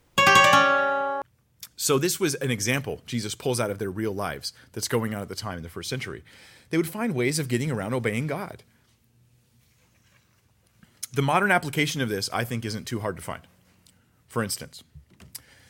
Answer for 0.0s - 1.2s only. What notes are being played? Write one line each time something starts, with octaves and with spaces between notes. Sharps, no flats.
C#5
G4
C#5
D5
C#4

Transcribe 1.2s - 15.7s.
So this was an example Jesus pulls out of their real lives that's going on at the time in the first century. They would find ways of getting around obeying God. The modern application of this, I think, isn't too hard to find. For instance,